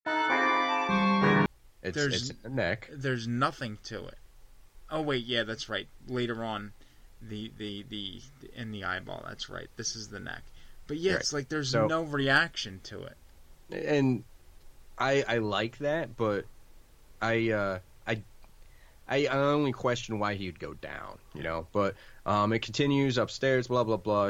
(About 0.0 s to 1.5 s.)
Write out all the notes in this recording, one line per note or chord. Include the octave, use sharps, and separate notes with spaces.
D#4 A4 F#6
C4 F4 G#4 B5 D6
A5
G3 C5 C#6
E2 A#2 D3 G#4 A#4 B4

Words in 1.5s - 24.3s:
It's, There's- it's the neck. there's nothing to it. Oh wait, yeah, that's right. Later on, the the the in the eyeball. That's right. This is the neck. But yeah, Right. it's like there's So- no reaction to it. and I I like that, but I uh, I I I only question why he'd go down, you know. But um, it continues upstairs, blah blah blah.